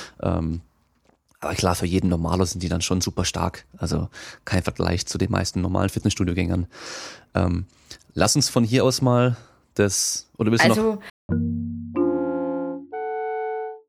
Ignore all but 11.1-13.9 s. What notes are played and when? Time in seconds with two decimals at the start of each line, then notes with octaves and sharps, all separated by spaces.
11.29 F#2 E3 A#3
11.96 F3 C#4 D4 F4
12.94 A4 F#5